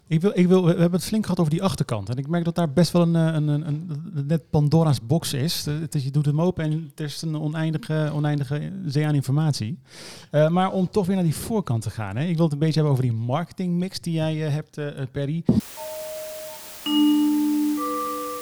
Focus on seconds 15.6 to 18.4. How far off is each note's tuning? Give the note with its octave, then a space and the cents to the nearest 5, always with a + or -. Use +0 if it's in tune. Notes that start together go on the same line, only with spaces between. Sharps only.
D#5 +0 A5 +35
A3 +0 D4 +30
B4 +0 D6 +0